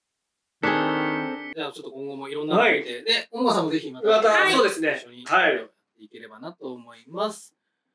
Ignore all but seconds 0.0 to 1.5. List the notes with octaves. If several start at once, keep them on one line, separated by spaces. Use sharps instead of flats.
D#3 C4 D4 G#4 A4 B6 C#7 G7